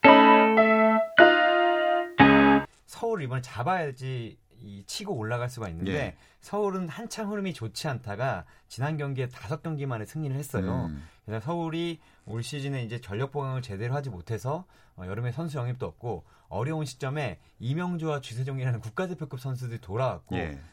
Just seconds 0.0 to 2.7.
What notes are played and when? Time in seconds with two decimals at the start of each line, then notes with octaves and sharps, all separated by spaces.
0.04 A3 C#4 D#4 A4 B5
0.57 E5
1.19 D#4 F4 F#6
2.20 C#2 G#3 C#4 G#4 G#5